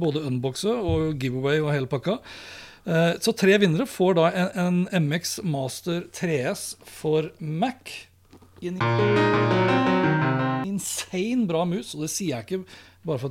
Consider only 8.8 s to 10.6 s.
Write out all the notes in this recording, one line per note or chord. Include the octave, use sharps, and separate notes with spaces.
A#2
G#3
D#4
A#2
F#3
C4
F#3
D#3
C3
C4